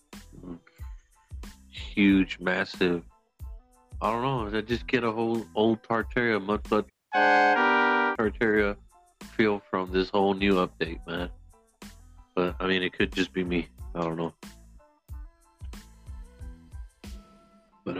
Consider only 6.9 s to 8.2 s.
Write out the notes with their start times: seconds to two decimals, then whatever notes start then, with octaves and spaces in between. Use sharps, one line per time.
7.13 G#3 D4 C5 F#5 G#5
7.56 B3 D4 G4 A#4 B4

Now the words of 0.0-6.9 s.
mm, huge, massive. I don't know. I just get a whole old Tartaria, Mudflood